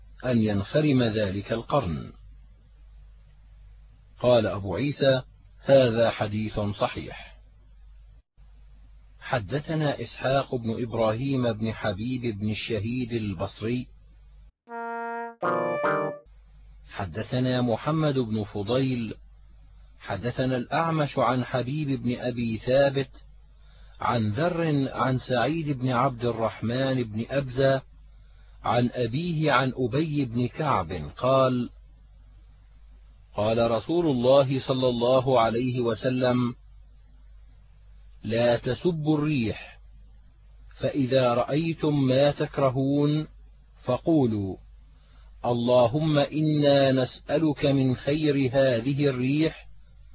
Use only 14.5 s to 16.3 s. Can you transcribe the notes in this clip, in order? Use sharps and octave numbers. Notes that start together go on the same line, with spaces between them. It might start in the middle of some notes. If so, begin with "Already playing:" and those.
A#3
B2 D#3 F3 D5
D3 D#3 G3